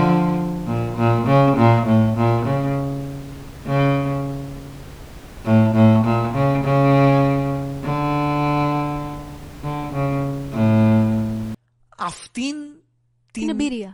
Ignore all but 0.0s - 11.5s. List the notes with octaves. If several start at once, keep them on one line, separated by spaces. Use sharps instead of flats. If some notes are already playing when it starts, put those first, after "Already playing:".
Already playing: D3 F3
A#2
A#2
C#3
A#2
A2
A#2
C#3
C#3
A2
A2
A#2
C#3
C#3
D3
D3
C#3
A2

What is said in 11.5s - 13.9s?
αυτήν Την εμπειρία.